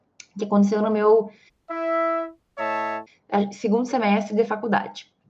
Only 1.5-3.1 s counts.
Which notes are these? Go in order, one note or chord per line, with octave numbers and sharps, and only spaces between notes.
E4 E5
A2 C#5 D#5 E5 A5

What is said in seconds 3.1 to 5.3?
eh, segundo semestre de faculdade.